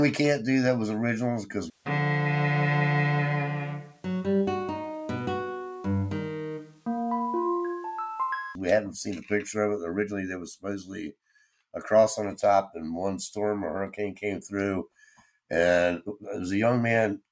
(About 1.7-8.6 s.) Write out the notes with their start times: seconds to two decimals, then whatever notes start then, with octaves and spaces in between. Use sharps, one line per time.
1.86 D3 F3
4.04 F#3
4.25 G3
4.47 F#4
4.69 D#4
5.09 B2
5.27 F#4
5.84 G2
6.11 D#3
6.86 A#3
7.11 B5
7.34 F4
7.65 G#6
7.84 A5
7.98 E6
8.20 C6
8.32 G#6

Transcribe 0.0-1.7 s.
we can't do that was originals because